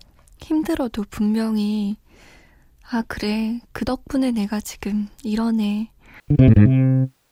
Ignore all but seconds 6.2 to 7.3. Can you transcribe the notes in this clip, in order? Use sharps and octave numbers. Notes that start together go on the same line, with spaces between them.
D3
C3
A2
G#2
C3